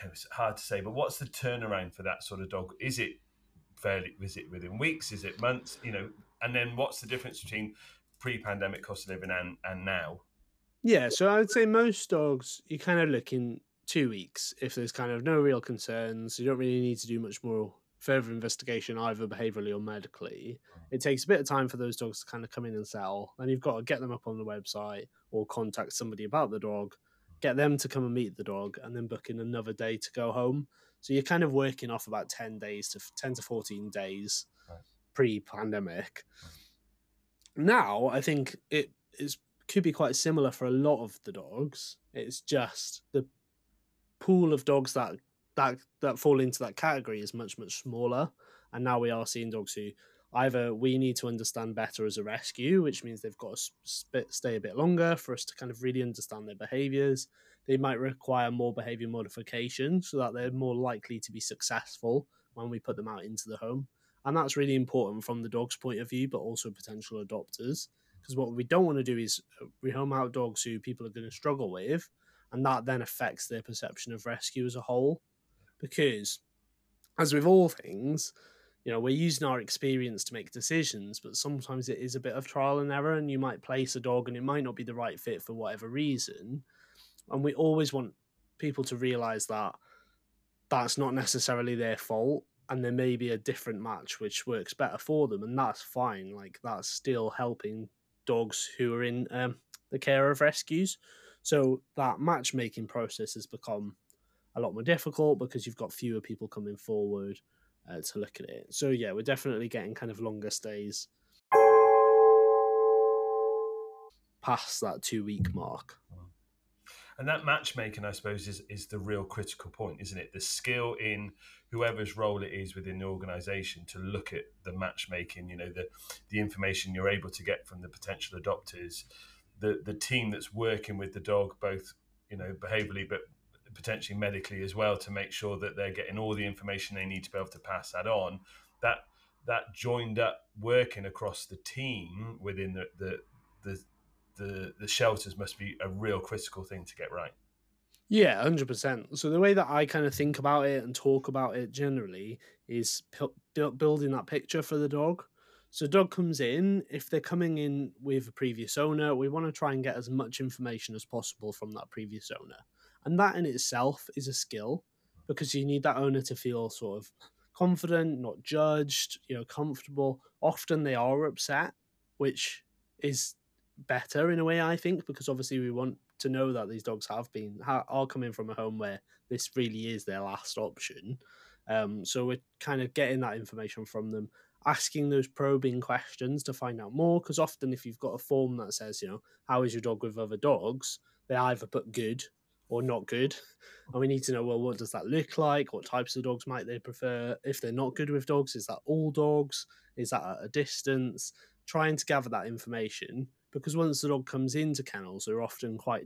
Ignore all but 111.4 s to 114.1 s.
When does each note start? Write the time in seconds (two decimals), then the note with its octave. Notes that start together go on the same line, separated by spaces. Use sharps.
111.52 A4 C#5 G5 G#5 C6